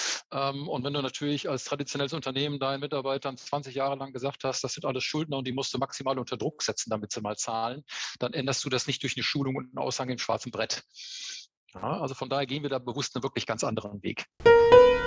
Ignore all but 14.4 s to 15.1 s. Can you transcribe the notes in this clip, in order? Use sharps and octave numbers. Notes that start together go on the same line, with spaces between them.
A#4
B4